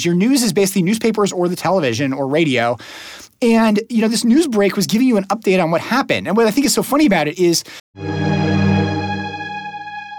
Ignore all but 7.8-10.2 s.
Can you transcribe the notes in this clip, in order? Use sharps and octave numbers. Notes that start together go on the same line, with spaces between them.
G2 D#3 G#5
G#5